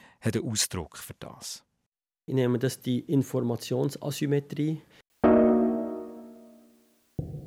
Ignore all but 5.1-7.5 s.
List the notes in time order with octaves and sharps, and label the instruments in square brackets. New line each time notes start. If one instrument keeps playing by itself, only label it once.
[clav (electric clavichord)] A#3 D4 D#4 F#4 D#5 E5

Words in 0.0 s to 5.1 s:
hat einen Ausdruck für das. Ich nehme das die Informationsasymmetrie.